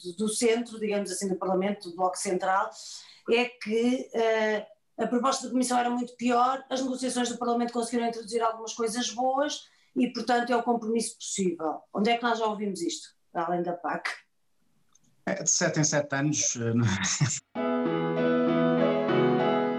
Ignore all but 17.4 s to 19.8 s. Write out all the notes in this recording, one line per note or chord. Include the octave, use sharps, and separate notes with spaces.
B3 G#4 E5
E3 B3 G#4
B3 E4 B4 E5
E3 B3 E4
G#3 E4 G#4 C#5 E5
C#3 E3 G#3 B3 F#4
B3 G#4 E5